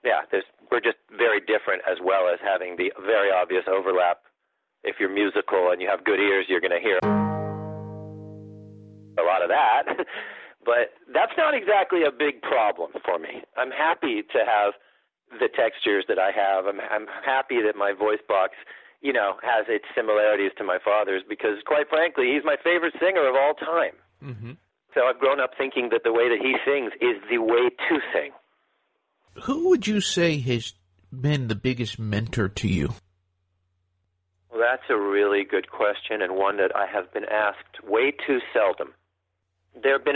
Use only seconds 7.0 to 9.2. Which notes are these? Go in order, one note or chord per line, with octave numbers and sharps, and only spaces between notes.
G#2 D#3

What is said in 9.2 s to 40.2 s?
a lot of that. but that's not exactly a big problem for me. I'm happy to have the textures that I have. I'm, I'm happy that my voice box you know, has its similarities to my father's because, quite frankly, he's my favorite singer of all time. Mm-hmm. So I've grown up thinking that the way that he sings is the way to sing. Who would you say has been the biggest mentor to you? Well, that's a really good question and one that I have been asked way too seldom. There have been